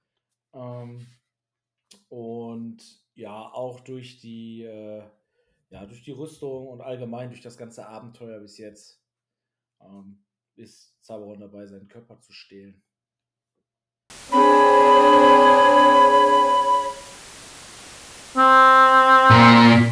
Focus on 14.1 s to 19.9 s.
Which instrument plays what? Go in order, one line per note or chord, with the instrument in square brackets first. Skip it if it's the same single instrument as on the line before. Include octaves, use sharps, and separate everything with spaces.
[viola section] C4 D4 G#4 [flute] C#5 [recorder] B5
[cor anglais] C4
[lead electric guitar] A#2